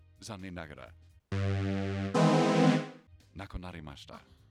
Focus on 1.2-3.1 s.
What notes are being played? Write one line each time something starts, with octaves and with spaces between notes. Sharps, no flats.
G2
D#3 E3 G#3 B3 C4